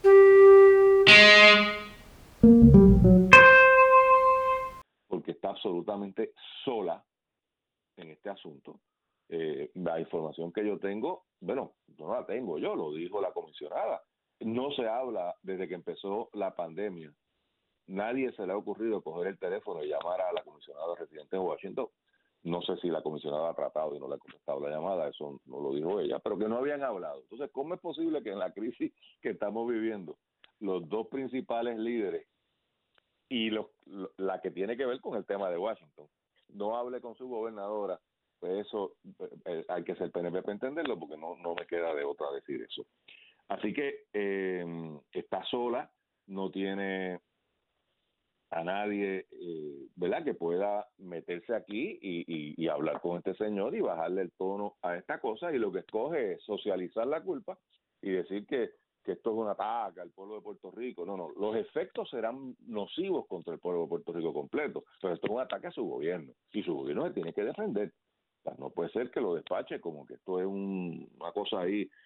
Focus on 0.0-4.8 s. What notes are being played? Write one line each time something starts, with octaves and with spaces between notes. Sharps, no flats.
G4
G#3
A#3
C#2
G3
A#1
F#3
C5